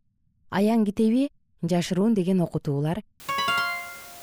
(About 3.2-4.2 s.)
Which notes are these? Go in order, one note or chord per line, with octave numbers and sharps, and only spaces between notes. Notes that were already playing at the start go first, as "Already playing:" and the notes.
C#5
B5
F5
C6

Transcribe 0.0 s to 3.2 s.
Аян китеби жашыруун деген окутуулар